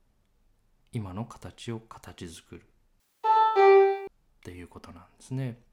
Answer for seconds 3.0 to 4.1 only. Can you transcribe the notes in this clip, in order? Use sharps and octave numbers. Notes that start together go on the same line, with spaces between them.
A4
G4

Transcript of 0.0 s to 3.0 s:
今の形を形作るっ